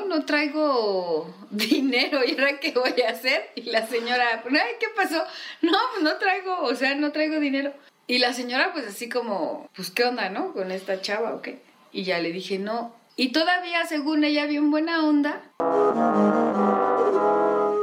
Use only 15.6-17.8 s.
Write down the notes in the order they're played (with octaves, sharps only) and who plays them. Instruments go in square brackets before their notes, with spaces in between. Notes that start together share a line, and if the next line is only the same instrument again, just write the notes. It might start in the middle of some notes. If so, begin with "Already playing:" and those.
Already playing: [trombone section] C#2 C#3 E3
[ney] G#4
[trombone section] A#1 G#2 D#3 [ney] A#3
[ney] G#3
A#3
[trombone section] G#1 G2 G3 B3 [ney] G#3
[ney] A#4
G#4
[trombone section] G#2 E3 G#3 C#4 E4 [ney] G4
[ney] G#4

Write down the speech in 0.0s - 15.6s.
No traigo dinero, ¿y ahora qué voy a hacer? Y la señora, ay, ¿qué pasó? No, pues no traigo, o sea, no traigo dinero. Y la señora pues así como, pues qué onda, ¿no? Con esta chava o qué. Y ya le dije, no, y todavía, según ella, bien buena onda,